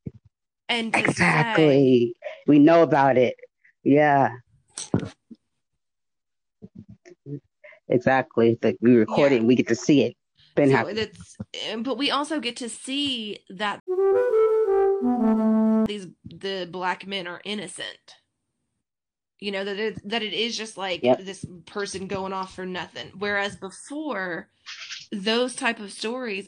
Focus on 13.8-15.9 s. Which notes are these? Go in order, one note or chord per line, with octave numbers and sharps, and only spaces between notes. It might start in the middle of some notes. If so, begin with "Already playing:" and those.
F#4
G4
B4
A4
A4
G4
B3
A3
A3